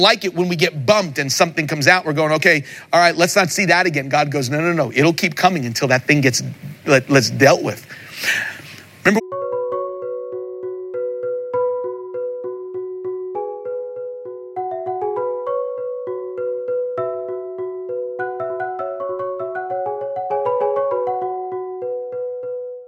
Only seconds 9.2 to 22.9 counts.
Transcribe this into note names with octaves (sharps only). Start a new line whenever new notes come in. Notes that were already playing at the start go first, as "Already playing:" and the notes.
Already playing: F#4
C#5 C#6
B4
B4 B5
F#4 C#5 C#6
B4
F#4
F#4
B4
B4
B4 B5
F#4
B4
F#4
F#4
F#4
G#4 B4 G#5
B4
B4
F#4
F#4 F#5
E5
F#4 F#5
G#4 G#5
B4 B5
B4 C#5 C#6
B4
F#4
B4
B4
F#4 E5 E6
F#4
F#4
B4
F#4 F#5 F#6
E5 E6
F#4
F#5 F#6
C#5 E5 E6
C#5 C#6
F#4
C#5 C#6
F#4 E5 E6
F#5 F#6
C#5 F#5
G#4 G#5
C#5
F#5
G#4 C#5 G#5
B4 B5
G#4 C#5 G#5
C#5 C#6
F#4 B4 B5
F#5
F#4 F#5
F#4
B4
B4
B4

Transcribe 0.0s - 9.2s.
like it when we get bumped and something comes out. We're going, okay, all right, let's not see that again. God goes, no, no, no. It'll keep coming until that thing gets let, us dealt with. Remember